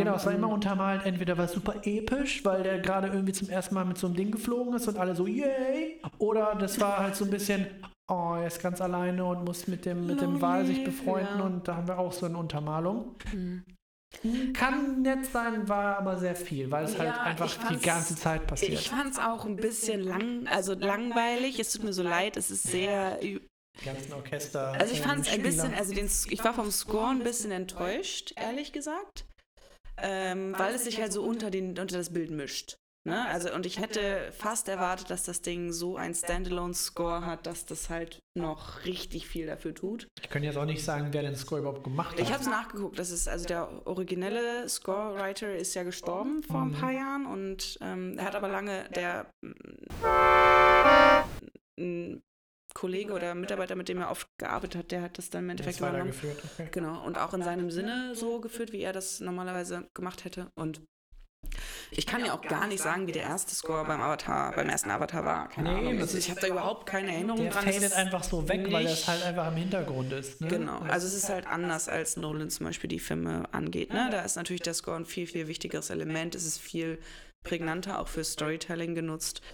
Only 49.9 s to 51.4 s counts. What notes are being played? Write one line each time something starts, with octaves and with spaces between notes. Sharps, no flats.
F#4 A4 C5 D5
C4 C#4 D#4 D5